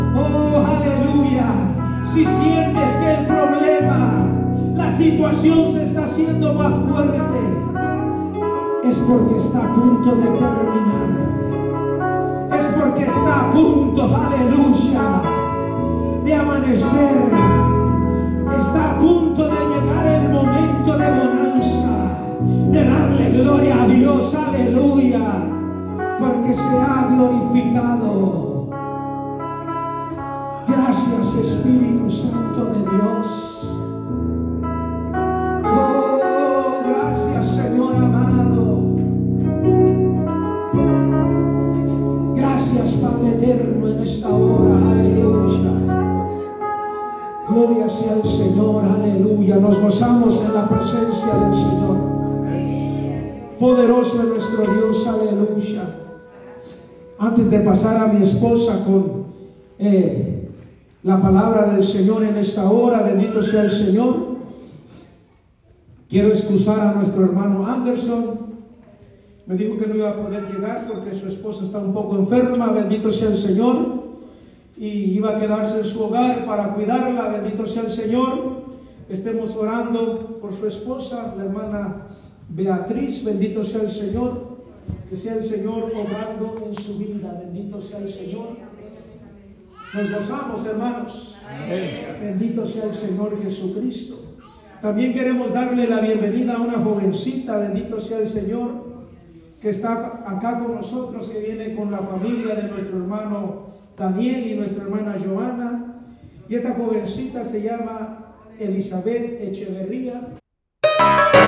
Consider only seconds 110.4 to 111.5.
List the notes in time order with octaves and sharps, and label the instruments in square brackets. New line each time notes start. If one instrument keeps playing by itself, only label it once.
[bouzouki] D#5
[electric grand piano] C#2 B5 E6
D5 C#6 G#6
[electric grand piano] B1 G#2 D#3 [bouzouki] B3 G4 C#5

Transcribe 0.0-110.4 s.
Oh, aleluya. Si sientes que el problema, la situación se está haciendo más fuerte, es porque está a punto de terminar. Es porque está a punto, aleluya, de amanecer. Está a punto de llegar el momento de bonanza, de darle gloria a Dios, aleluya, porque se ha glorificado. Gracias Espíritu Santo de Dios. Oh, gracias Señor amado. Gracias Padre eterno en esta hora, aleluya. Gloria sea al Señor, aleluya. Nos gozamos en la presencia del Señor. Poderoso es nuestro Dios, aleluya. Antes de pasar a mi esposa con eh, la palabra del Señor en esta hora, bendito sea el Señor. Quiero excusar a nuestro hermano Anderson. Me dijo que no iba a poder llegar porque su esposa está un poco enferma, bendito sea el Señor. Y iba a quedarse en su hogar para cuidarla, bendito sea el Señor. Estemos orando por su esposa, la hermana Beatriz, bendito sea el Señor. Que sea el Señor obrando en su vida, bendito sea el Señor. Nos gozamos, hermanos. Bendito sea el Señor Jesucristo. También queremos darle la bienvenida a una jovencita, bendito sea el Señor, que está acá con nosotros, que viene con la familia de nuestro hermano Daniel y nuestra hermana Joana. Y esta jovencita se llama Elizabeth Echeverría.